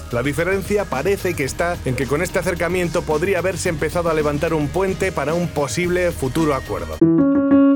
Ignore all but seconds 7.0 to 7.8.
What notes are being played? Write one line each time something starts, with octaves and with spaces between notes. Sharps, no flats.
E3
C#4
C#4
C#4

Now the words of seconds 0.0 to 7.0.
La diferencia parece que está en que con este acercamiento podría haberse empezado a levantar un puente para un posible futuro acuerdo.